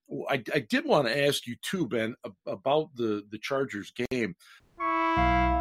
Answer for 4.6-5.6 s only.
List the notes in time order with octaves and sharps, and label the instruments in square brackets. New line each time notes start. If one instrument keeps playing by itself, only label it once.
[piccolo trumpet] E4 [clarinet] C#6
[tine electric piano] B1 [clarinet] F5